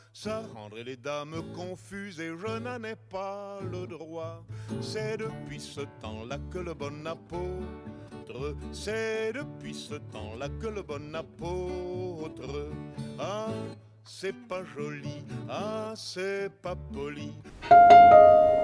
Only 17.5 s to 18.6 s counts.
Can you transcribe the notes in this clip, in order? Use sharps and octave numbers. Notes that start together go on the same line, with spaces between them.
F5
F5
D#5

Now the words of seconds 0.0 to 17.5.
Ça rendrait les dames confuses et je n'en ai pas le droit. C'est depuis ce temps-là que le bon c'est depuis ce temps-là que le bon apôtre, ah, c'est pas joli, ah, c'est pas poli,